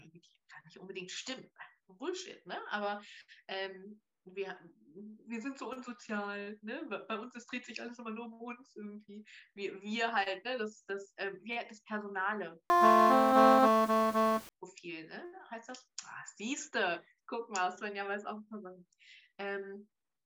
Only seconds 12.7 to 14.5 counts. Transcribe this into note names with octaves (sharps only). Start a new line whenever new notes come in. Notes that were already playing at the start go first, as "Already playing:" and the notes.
Already playing: F4
A3
C4
A3
A3
A3
A3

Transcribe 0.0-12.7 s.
die gar nicht unbedingt stimmen. Bullshit, ne? Aber ähm, wir, wir sind so unsozial, ne? Bei uns es dreht sich alles immer nur um uns irgendwie. Wir, wir halt, ne? Das, das, äh, das personale